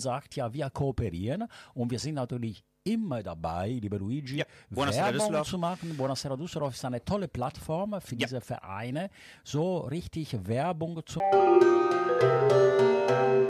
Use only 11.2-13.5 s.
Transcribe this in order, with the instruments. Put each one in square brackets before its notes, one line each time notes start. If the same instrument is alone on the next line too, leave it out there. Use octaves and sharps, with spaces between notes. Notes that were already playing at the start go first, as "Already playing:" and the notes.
Already playing: [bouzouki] G3
[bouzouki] A#3 [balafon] G4
[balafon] F#4
F4
F#4
[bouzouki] D#4
F3
[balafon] B4
[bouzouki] C3 [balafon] A#4
[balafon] A4
G#4
[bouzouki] D4 [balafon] G4
[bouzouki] A#3
[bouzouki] C3 [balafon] B4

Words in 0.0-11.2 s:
sagt, ja, wir kooperieren und wir sind natürlich immer dabei, lieber Luigi, Ja, Werbung zu machen. Buonasera Düsseldorf ist eine tolle Plattform für Ja. diese Vereine, so richtig Werbung zu